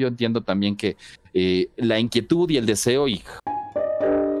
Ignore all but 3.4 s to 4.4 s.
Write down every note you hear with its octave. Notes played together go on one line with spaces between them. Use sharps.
G#5
D5 D#5
D4 G4 A4 B4 D5 D#5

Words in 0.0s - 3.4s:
Yo entiendo también que eh, la inquietud y el deseo, y